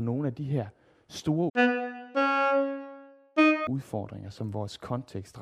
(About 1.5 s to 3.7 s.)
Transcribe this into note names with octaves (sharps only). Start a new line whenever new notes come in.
B3
C#4
D#4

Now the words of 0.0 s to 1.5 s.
nogle af de her store